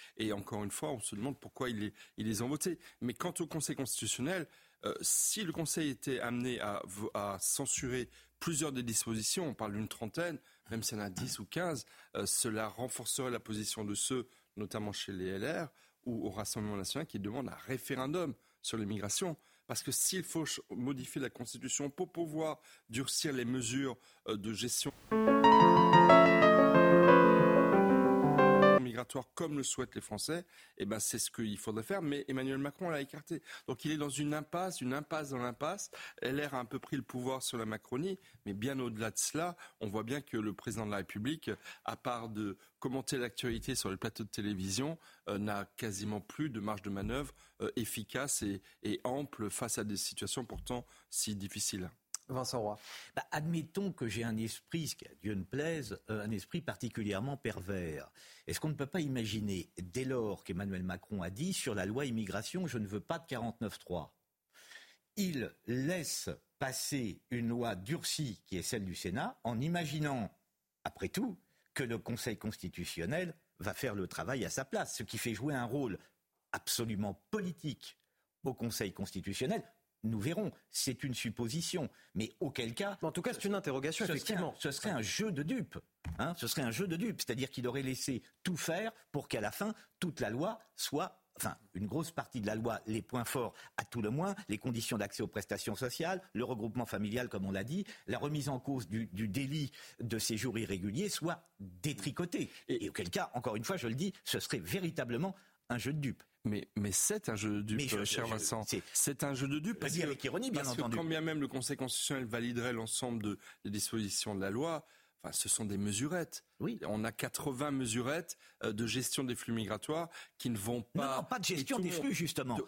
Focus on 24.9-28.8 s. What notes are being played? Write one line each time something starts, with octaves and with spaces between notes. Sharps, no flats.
A3
C#4
A3 A#5
B5
F3 A#5
F3 B5
F3 A#5
C#4 E5
A3 E5
A3 D#5
C#4
F3 C5
F3
C5
C#4 B4
A3
F3
C#4
G3
C4
G3
D3
G3 C5
G3
D5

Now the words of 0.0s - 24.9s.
Et encore une fois, on se demande pourquoi il les, ont votés. Mais quant au Conseil constitutionnel, euh, si le Conseil était amené à, censurer plusieurs des dispositions, on parle d'une trentaine, même s'il y en a 10 ou 15, euh, cela renforcerait la position de ceux, notamment chez les LR ou au Rassemblement national, qui demandent un référendum sur l'immigration. Parce que s'il faut modifier la Constitution pour pouvoir durcir les mesures euh, de gestion